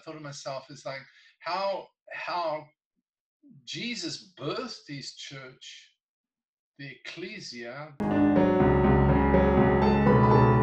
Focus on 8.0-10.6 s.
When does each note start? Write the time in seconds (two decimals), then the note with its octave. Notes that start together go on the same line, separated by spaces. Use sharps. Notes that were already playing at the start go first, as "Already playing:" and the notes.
Already playing: G#1 G#2 G#3 G#4
8.11 D4
8.36 F#3
8.60 C#2
8.84 C#2
9.09 C#3
9.34 F#3
9.57 C#2
9.82 G#3 A4 A5
10.06 B1 B4 B5
10.23 B5
10.30 B1 A4 A5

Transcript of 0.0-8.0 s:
thought to myself, it's like how how Jesus birthed his church, the ecclesia,